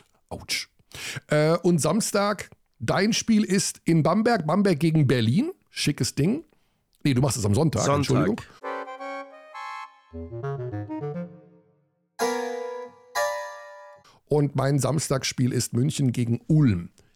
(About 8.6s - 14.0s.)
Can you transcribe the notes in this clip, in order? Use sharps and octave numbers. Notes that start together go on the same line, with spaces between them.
C#4 G4 A4 B4 C5 D5
C5 G5
C#4 C#5 G5 C#6
D#5
G#5 A5 C6 C#6 E6
E2
A#2
C#3
B2
G#2
D#4
D3
F3
A#3 B3 A#4 C#5 F5 G#5
D5 F5 G#5 A#5 B5